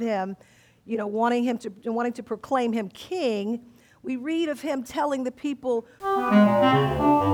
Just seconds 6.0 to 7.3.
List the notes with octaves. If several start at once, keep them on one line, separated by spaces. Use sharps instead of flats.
G4
B3
G#3
A#2
C4
C#3
D2
D4
G2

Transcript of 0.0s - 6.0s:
him, you know, wanting him to wanting to proclaim him king, we read of him telling the people,